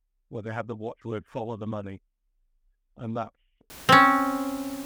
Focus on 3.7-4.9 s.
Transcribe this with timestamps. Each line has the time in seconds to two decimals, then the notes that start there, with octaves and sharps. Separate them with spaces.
3.89 C4 C#4